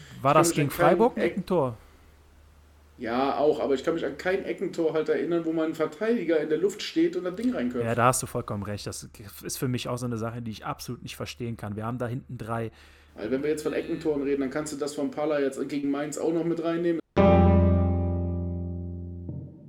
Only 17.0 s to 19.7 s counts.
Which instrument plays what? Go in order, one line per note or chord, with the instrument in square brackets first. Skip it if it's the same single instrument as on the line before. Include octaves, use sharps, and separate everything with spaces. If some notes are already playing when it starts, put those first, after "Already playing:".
[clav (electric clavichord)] F2 G3 G#3 G4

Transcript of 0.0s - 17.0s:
War das gegen Freiburg ein Eckentor? Ja, auch, aber ich kann mich an kein Eckentor halt erinnern, wo man ein Verteidiger in der Luft steht und das Ding reinköpft. Ja, da hast du vollkommen recht. Das ist für mich auch so eine Sache, die ich absolut nicht verstehen kann. Wir haben da hinten drei. Weil wenn wir jetzt von Eckentoren reden, dann kannst du das von Palla jetzt gegen Mainz auch noch mit reinnehmen.